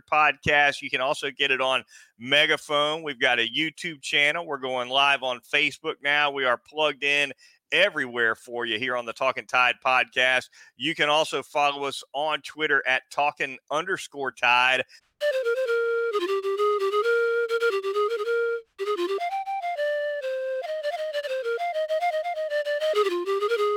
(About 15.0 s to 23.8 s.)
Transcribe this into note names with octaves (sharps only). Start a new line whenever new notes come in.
D5
C5
A#4
C5
A#4
G#4
F4
G4
G4
G#4
G4
G#4
A#4
A#4
A#4
G4
G4
G#4
A#4
G#4
A#4
G4
G#4
F4
G4
F5
G5
G5
F5
D5
C5
F5
D#5
D5
F5
D#5
D5
D5
C5
A#4
F5
D#5
D#5
F5
D#5
F5
D#5
D5
D5
D#5
G#4
G4
F4
G4
G#4
A#4
G#4